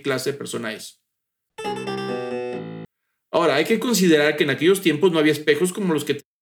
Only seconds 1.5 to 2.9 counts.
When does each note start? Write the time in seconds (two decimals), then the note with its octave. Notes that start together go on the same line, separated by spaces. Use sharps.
1.58 A4
1.65 C2 G#4
1.76 A4
1.87 C2 G4
1.98 G4
2.09 B2
2.31 B2
2.53 A1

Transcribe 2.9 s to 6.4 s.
Ahora, hay que considerar que en aquellos tiempos no había espejos como los que